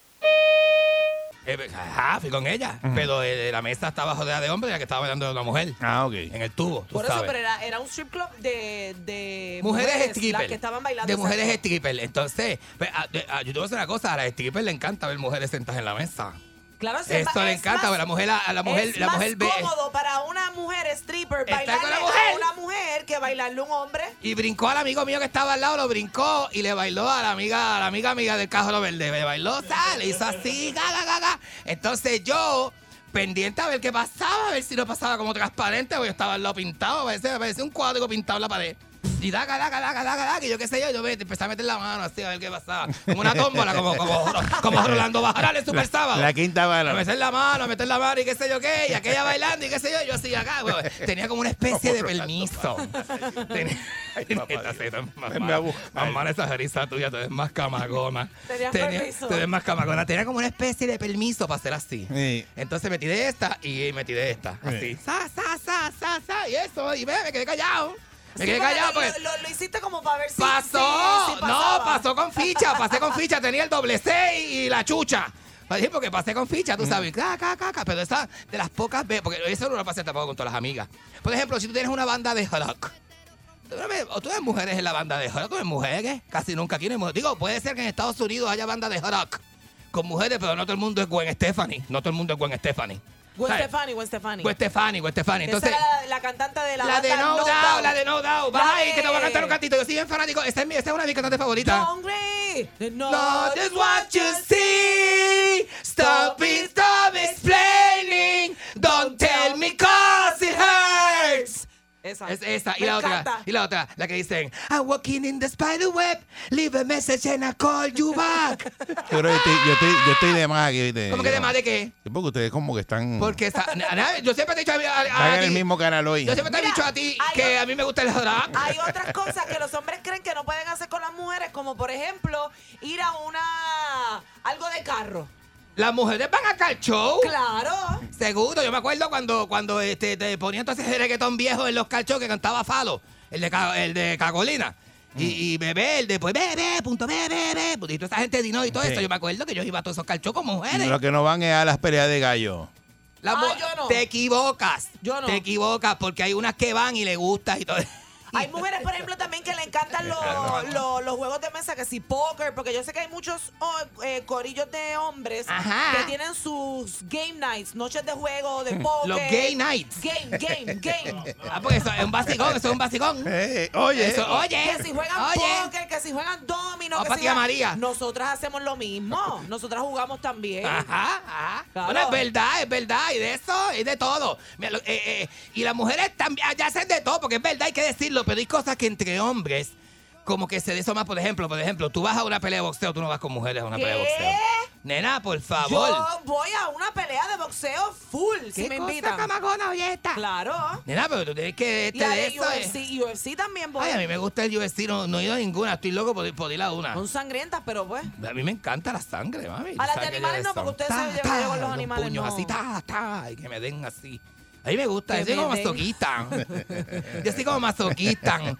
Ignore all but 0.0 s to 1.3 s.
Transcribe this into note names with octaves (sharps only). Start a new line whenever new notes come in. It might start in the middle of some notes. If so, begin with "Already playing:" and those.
D#5